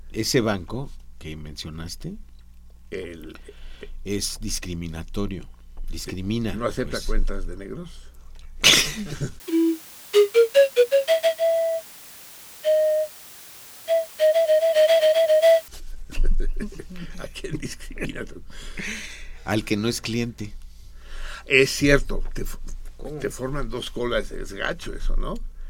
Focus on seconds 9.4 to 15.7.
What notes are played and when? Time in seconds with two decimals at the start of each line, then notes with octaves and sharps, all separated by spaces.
9.48 F#4
9.51 E4
10.14 G#4
10.35 A#4
10.55 C#5
10.77 B4
10.91 C#5
11.08 E5
11.23 E5
11.39 E5
12.65 D#5
13.88 E5
14.20 D#5
14.34 E5
14.47 D#5
14.61 E5
14.74 D#5
14.88 E5
15.01 D#5
15.14 E5
15.28 D#5
15.41 E5